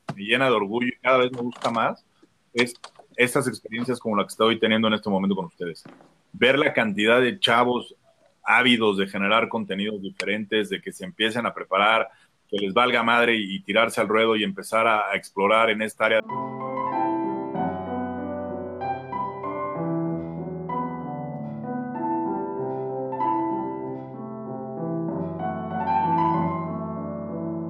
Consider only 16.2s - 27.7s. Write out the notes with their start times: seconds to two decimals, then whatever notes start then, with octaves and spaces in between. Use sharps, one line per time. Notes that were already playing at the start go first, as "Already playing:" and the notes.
Already playing: A3
16.29 C3 B5
16.60 C4 C6
16.77 B5
16.86 A5
16.92 E4 G5
17.24 G3
17.55 F#2 F#5
17.86 B3
18.18 D4
18.49 F#3
18.80 C3 G5
19.12 G3 B5
19.43 D4 C6
19.75 E3
20.06 E2
20.37 F#3
20.69 B3 B5
21.00 D3
21.32 A2
21.63 B3
21.94 E4 A5
22.26 G3
22.57 C3
22.89 C4
23.12 A5
23.20 E4 B5
23.51 G3
23.83 C3
24.14 A3
24.46 C3
24.77 E3
25.08 F#2
25.39 A3 F#5
25.71 F#2 F#5
25.80 A5
25.87 G5
26.03 E3 A5
26.18 B5
26.34 F#2 C6
26.66 A3
26.96 D4
27.28 E3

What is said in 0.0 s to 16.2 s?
me llena de orgullo y cada vez me gusta más, es estas experiencias como la que estoy teniendo en este momento con ustedes. Ver la cantidad de chavos ávidos de generar contenidos diferentes, de que se empiecen a preparar, que les valga madre y, tirarse al ruedo y empezar a, explorar en esta área